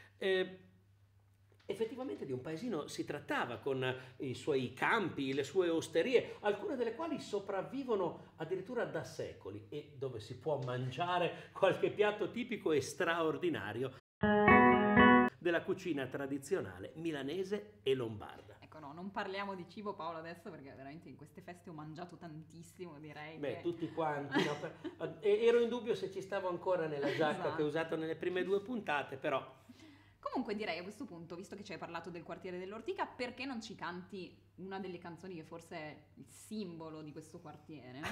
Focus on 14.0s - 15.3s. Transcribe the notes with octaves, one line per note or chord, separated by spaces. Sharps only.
G#3
B3 F#4
G#3
B3 F#4